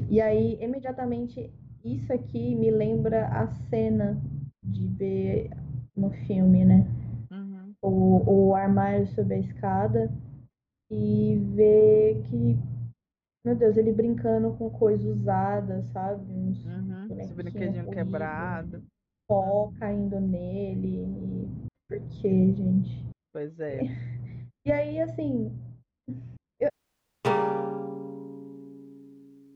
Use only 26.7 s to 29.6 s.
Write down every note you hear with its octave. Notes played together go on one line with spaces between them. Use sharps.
C#3 G3 A#3